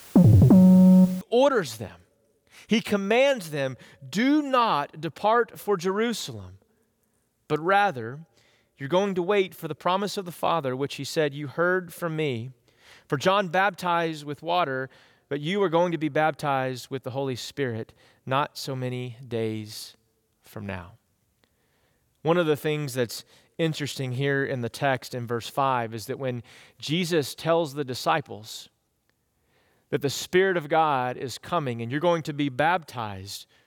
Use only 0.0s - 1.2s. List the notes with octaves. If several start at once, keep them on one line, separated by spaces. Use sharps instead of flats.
F3
G#2
F#2
B2
F#3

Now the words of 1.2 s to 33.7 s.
orders them, He commands them, Do not depart for Jerusalem, but rather, you're going to wait for the promise of the Father, which he said, You heard from me. For John baptized with water, but you are going to be baptized with the Holy Spirit not so many days from now. One of the things that's interesting here in the text in verse 5 is that when Jesus tells the disciples that the Spirit of God is coming and you're going to be baptized